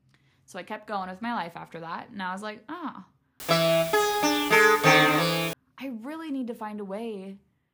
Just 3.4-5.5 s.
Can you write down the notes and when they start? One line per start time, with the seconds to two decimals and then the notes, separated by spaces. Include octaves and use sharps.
3.49 E3 E5
3.93 G#4
4.23 D4
4.51 G#3 A4
4.84 D3 D#3 C4
5.18 E3